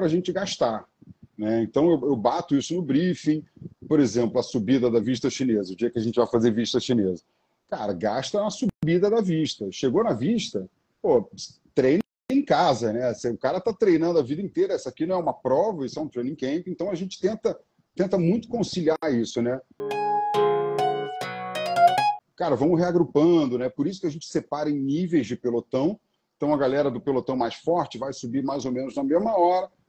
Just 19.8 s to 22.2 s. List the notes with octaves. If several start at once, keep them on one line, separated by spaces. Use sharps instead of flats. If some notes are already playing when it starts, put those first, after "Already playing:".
Already playing: D3 G#3
G#5
D3 F3 G#3
F#5
B2 F#3
D#5
F5
F5
F#5
G#5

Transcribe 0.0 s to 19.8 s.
a gente gastar. Né? Então, eu, eu, bato isso no briefing. Por exemplo, a subida da vista chinesa, o dia que a gente vai fazer vista chinesa. Cara, gasta na subida da vista. Chegou na vista, pô, treina em casa, né? O cara tá treinando a vida inteira. Essa aqui não é uma prova, isso é um training camp. Então, a gente tenta, tenta muito conciliar isso, né?